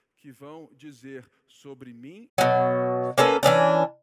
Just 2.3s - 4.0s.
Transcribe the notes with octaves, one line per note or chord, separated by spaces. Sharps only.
B2 F#3
A#3 C#4 A4 B4
E3 B3 C#4 D4